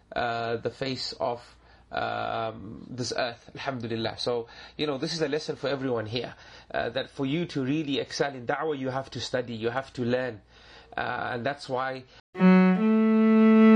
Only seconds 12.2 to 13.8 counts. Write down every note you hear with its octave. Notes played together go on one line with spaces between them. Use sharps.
F#3
A3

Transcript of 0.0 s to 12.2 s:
uh, the face of um, this earth, alhamdulillah. So, you know, this is a lesson for everyone here, uh, that for you to really excel in da'wah, you have to study, you have to learn. Uh, and that's why